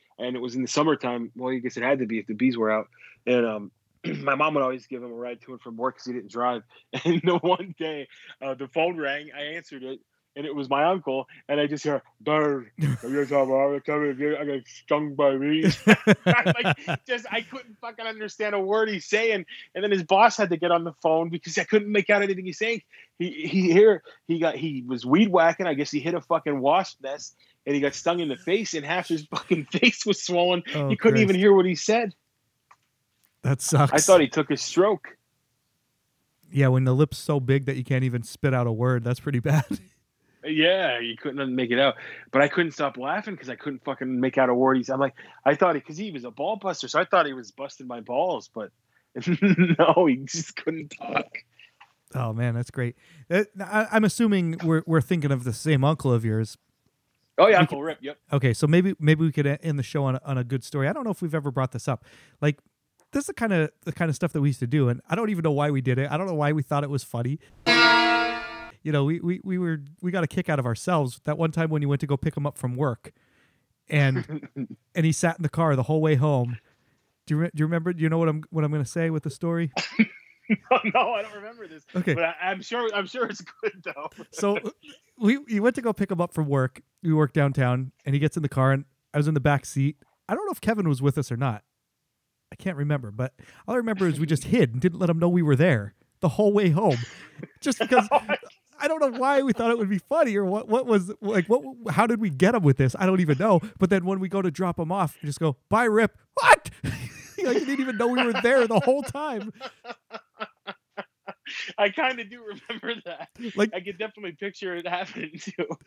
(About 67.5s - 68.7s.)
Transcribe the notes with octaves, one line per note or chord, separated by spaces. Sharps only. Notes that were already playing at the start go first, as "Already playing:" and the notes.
A3 A#3 E4